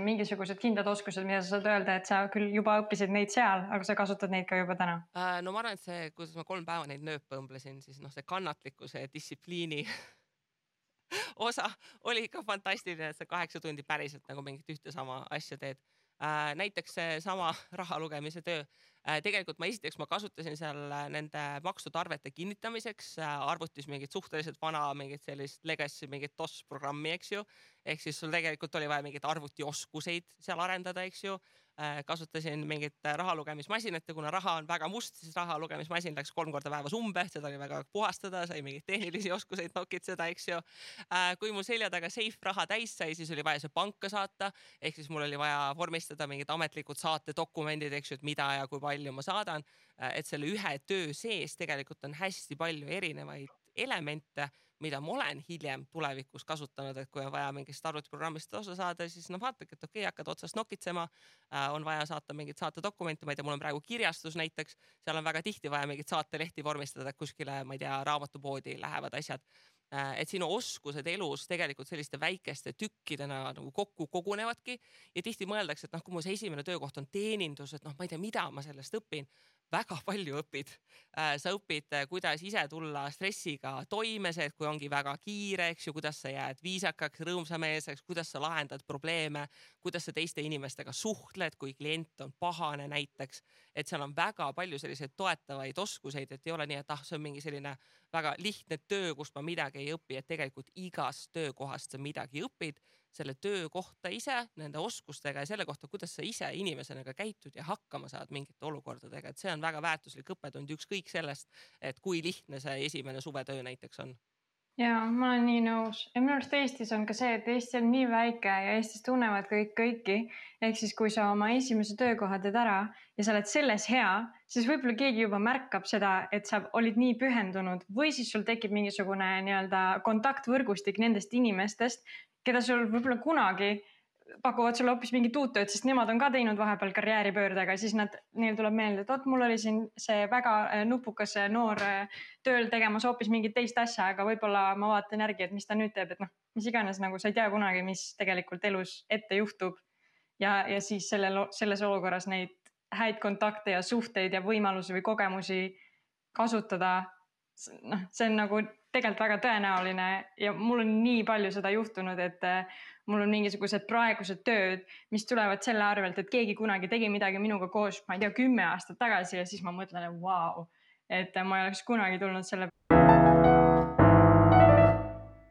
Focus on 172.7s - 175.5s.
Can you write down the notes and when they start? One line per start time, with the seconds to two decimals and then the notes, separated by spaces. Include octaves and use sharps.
172.90 C#2 C#3 E3 B3 E5
173.09 A5
173.26 G#5
173.44 F#5
173.99 G#1 G#2 E3
174.52 F#5
174.60 E5
174.69 D5
174.77 E5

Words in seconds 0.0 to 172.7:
mingisugused kindlad oskused, mida sa saad öelda, et sa küll juba õppisid neid seal, aga sa kasutad neid ka juba täna? Äh, no ma arvan, et see, kuidas ma kolm päeva neid nööpe õmblesin, siis noh, see kannatlikkuse ja distsipliini osa oli ikka fantastiline, et sa kaheksa tundi päriselt nagu mingit ühte sama asja teed Äh, näiteks seesama raha lugemise töö. Äh, tegelikult ma esiteks ma kasutasin seal äh, nende makstud arvete kinnitamiseks arvutis mingit suhteliselt vana mingit sellist legacy mingit DOS programmi, eks ju. ehk siis sul tegelikult oli vaja mingeid arvutioskuseid seal arendada, eks ju Äh, kasutasin mingit raha lugemismasinat ja kuna raha on väga must, siis raha lugemismasin läks kolm korda päevas umbe, seda oli väga puhastada, sai mingeid tehnilisi oskuseid nokitseda, eks ju. Äh, kui mu selja taga seif raha täis sai, siis oli vaja see panka saata, ehk siis mul oli vaja vormistada mingid ametlikud saatedokumendid, eks ju, et mida ja kui palju ma saadan. Äh, et selle ühe töö sees tegelikult on hästi palju erinevaid elemente, mida ma olen hiljem tulevikus kasutanud, et kui on vaja mingist arvutiprogrammist osa saada, siis noh, vaadake, et okei okay,, hakkad otsast nokitsema äh,. on vaja saata mingit saatedokumenti, ma ei tea, mul on praegu kirjastus näiteks, seal on väga tihti vaja mingit saatelehti vormistada, kuskile, ma ei tea, raamatupoodi lähevad asjad et sinu oskused elus tegelikult selliste väikeste tükkidena nagu kokku kogunevadki ja tihti mõeldakse, et noh, kui mu see esimene töökoht on teenindus, et noh, ma ei tea, mida ma sellest õpin väga palju õpid. Äh, sa õpid, äh, kuidas ise tulla stressiga toime, see, et kui ongi väga kiire, eks ju, kuidas sa jääd viisakaks, rõõmsameelseks, kuidas sa lahendad probleeme, kuidas sa teiste inimestega suhtled, kui klient on pahane näiteks. et seal on väga palju selliseid toetavaid oskuseid, et ei ole nii, et ah, see on mingi selline väga lihtne töö, kus ma midagi ei õpi, et tegelikult igast töökohast sa midagi õpid selle töö kohta ise, nende oskustega ja selle kohta, kuidas sa ise inimesena ka käitud ja hakkama saad mingite olukordadega, et see on väga väärtuslik õppetund, ükskõik sellest, et kui lihtne see esimene suvetöö näiteks on ja ma olen nii nõus ja minu arust Eestis on ka see, et Eesti on nii väike ja Eestis tunnevad kõik kõiki. ehk siis, kui sa oma esimese töökoha teed ära ja sa oled selles hea, siis võib-olla keegi juba märkab seda, et sa olid nii pühendunud või siis sul tekib mingisugune nii-öelda kontaktvõrgustik nendest inimestest, keda sul võib-olla kunagi pakuvad sulle hoopis mingit uut tööd, sest nemad on ka teinud vahepeal karjääripöördega, siis nad, neil tuleb meelde, et vot mul oli siin see väga äh, nupukas noor äh, tööl tegemas hoopis mingit teist asja, aga võib-olla ma vaatan järgi, et mis ta nüüd teeb, et noh, mis iganes, nagu sa ei tea kunagi, mis tegelikult elus ette juhtub. ja, ja siis sellel, selles olukorras neid häid kontakte ja suhteid ja võimalusi või kogemusi kasutada. noh, see on nagu tegelikult väga tõenäoline ja mul on nii palju seda juhtunud, et äh, mul on mingisugused praegused tööd, mis tulevad selle arvelt, et keegi kunagi tegi midagi minuga koos, ma ei tea, kümme aastat tagasi ja siis ma mõtlen, et vau wow,, et ma ei oleks kunagi tulnud selle